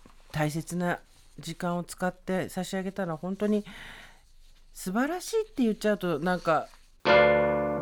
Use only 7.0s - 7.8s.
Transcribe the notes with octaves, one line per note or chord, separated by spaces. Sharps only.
D2 F3 D4 B4 D5 F5